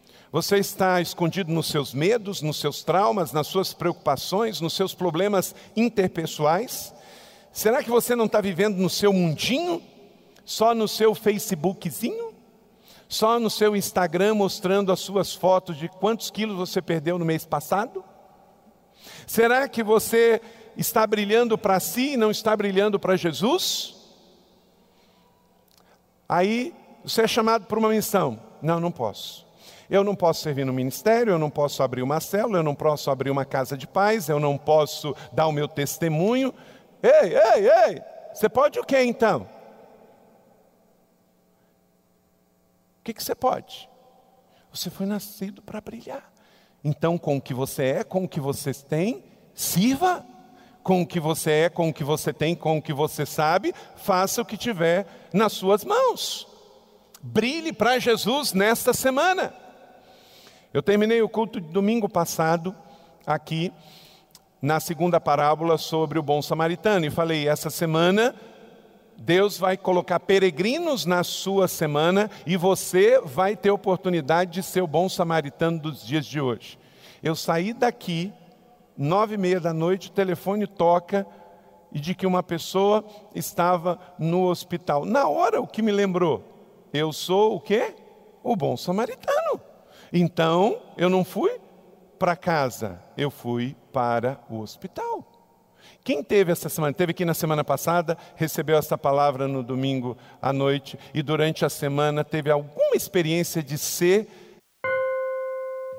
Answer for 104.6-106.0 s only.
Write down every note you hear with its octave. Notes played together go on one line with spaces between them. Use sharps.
C5 C6 F#6 C7